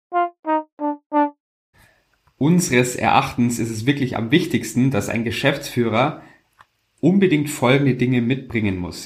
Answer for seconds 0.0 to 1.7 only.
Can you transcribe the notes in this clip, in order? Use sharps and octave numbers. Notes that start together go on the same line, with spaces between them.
F4
D#4
D4
D4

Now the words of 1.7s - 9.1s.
unseres Erachtens ist es wirklich am wichtigsten, dass ein Geschäftsführer unbedingt folgende Dinge mitbringen muss.